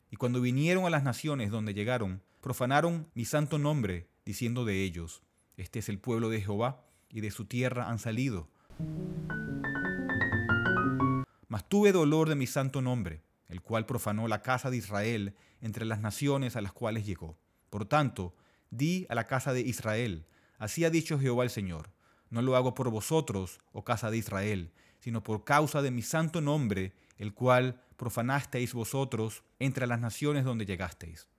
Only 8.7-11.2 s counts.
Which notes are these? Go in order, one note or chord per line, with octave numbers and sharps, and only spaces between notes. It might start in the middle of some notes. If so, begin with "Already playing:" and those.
D#3
F#3
D#3
A3 F#6
C#3
C#3 A6
F#6
F#3 A6
C4
A6
A#2
A#6
A#2 A6
A#2 F6
F#3 F#6
D#6
C3
C3 C#6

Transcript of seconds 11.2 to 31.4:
Mas tuve dolor de mi santo nombre, el cual profanó la casa de Israel entre las naciones a las cuales llegó. Por tanto, di a la casa de Israel, así ha dicho Jehová el Señor, no lo hago por vosotros, oh casa de Israel, sino por causa de mi santo nombre, el cual profanasteis vosotros entre las naciones donde llegasteis.